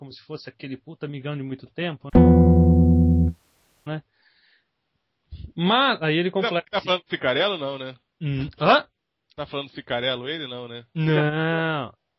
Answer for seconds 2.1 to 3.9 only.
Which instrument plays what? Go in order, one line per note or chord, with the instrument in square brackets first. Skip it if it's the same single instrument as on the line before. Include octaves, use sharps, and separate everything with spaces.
[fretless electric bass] E2 F3 B3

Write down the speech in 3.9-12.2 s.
né? Mas, aí ele completa. Tá falando do Ficarello, não, né? Hum, hã? Tá falando do Ficarello ele, não, né? Não.